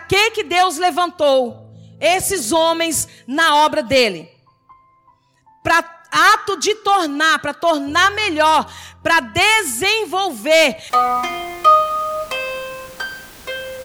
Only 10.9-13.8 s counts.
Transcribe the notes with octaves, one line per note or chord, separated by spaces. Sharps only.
B3
F4
D#5
C5
G6
C5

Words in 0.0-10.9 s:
que que Deus levantou esses homens na obra dele? Para ato de tornar, para tornar melhor, para desenvolver,